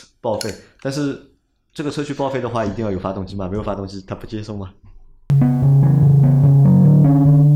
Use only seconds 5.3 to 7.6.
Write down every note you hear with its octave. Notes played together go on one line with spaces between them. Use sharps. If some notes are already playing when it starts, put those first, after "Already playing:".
Already playing: C#3
B3
C#3
E3
C#3
B3
C#3
F#3
D3
C#4
D3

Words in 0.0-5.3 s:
报废。但是这个车去报废的话，一定要有发动机吗？没有发动机，他不接受吗？